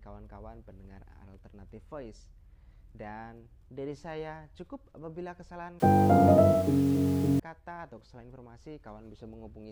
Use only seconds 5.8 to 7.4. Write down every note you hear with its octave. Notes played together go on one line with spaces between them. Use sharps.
G1 G5
F#2 F5
D#5
F#2 E5
C#3
F#2
C#3